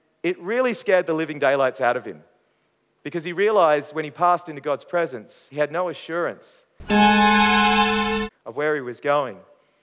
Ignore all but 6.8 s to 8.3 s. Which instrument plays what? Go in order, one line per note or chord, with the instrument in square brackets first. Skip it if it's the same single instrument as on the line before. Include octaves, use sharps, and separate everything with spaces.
[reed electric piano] G#3 [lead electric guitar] A4 [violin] F#5 C6 [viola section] G#5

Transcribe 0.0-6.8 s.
it really scared the living daylights out of him because he realized when he passed into God's presence, he had no assurance